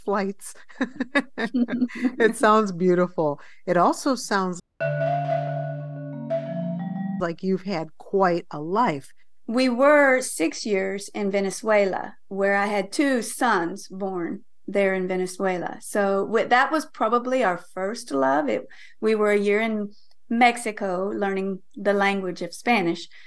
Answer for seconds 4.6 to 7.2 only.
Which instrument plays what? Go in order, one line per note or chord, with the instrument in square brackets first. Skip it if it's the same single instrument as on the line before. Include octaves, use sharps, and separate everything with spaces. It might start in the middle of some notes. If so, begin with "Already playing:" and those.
[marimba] D3 [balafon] E5
[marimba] C#4 [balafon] E5
[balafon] F5
[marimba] D3
[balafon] F5
[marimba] D3 [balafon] E5
[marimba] D3
C#4
C#4
D3
A#3
[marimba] D3 [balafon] E5
[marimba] F3
A#3
G3
G3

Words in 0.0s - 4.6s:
flights. it sounds beautiful. It also sounds